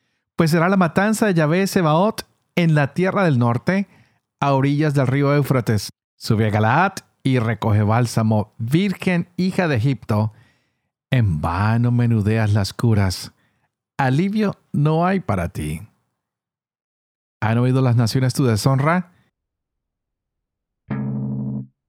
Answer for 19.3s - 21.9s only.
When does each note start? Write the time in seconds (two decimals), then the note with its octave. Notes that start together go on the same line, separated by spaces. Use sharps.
20.90 C3 G#3 A3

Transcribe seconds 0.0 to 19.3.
Pues será la matanza de Yahvé Sebaot en la tierra del norte, a orillas del río Éufrates. Sube a Galaad y recoge bálsamo, virgen hija de Egipto. En vano menudeas las curas alivio no hay para ti. Han oído las naciones tu deshonra,